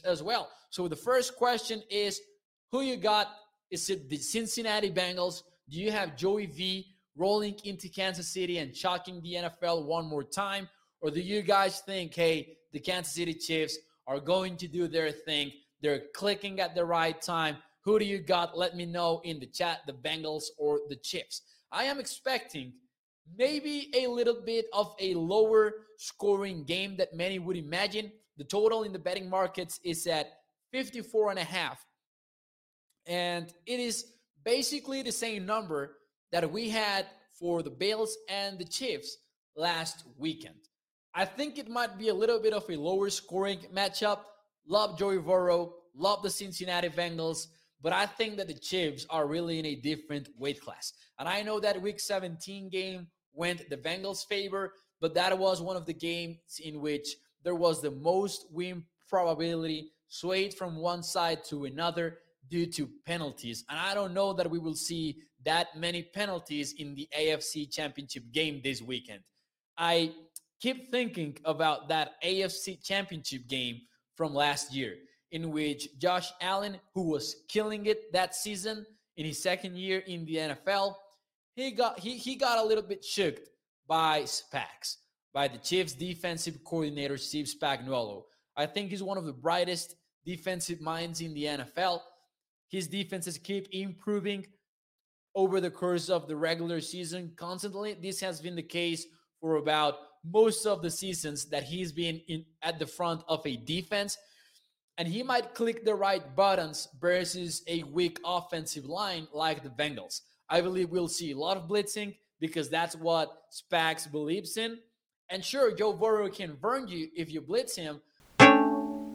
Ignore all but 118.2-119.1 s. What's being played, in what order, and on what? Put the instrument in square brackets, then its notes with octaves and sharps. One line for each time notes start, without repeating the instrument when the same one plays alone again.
[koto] A3 C#4 D4 G4 C#5